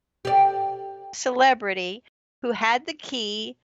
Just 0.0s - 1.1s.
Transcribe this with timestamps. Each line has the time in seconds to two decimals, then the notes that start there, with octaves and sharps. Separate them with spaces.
0.25 G4 D5